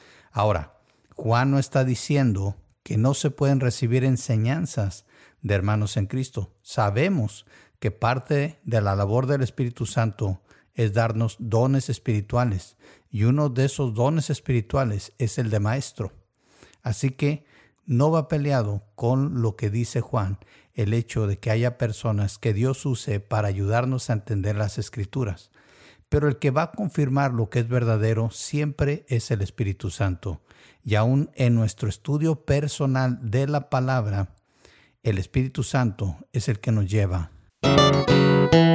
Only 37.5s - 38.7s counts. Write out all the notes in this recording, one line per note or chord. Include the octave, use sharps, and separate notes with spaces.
E2 C#3 F#3 E5
D5
C#5
E2 C#3 F#3 B4
E3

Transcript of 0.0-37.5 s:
Ahora, Juan no está diciendo que no se pueden recibir enseñanzas de hermanos en Cristo. Sabemos que parte de la labor del Espíritu Santo es darnos dones espirituales y uno de esos dones espirituales es el de maestro. Así que no va peleado con lo que dice Juan, el hecho de que haya personas que Dios use para ayudarnos a entender las escrituras. Pero el que va a confirmar lo que es verdadero siempre es el Espíritu Santo. Y aún en nuestro estudio personal de la palabra, el Espíritu Santo es el que nos lleva